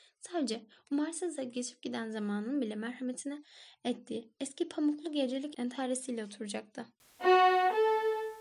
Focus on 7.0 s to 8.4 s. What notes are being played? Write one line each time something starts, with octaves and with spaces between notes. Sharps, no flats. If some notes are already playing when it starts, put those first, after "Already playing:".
F#4
A4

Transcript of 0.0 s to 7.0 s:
Sadece umarsızca geçip giden zamanın bile merhametine ettiği eski pamuklu gecelik entaresiyle oturacaktı.